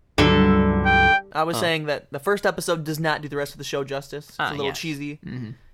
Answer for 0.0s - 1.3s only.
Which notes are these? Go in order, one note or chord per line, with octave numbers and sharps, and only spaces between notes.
C#2 G2 D3 F#3 G3 A4
G5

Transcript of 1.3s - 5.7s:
I was Oh. saying that the first episode does not do the rest of the show justice. It's Ah, a little cheesy, Mhm.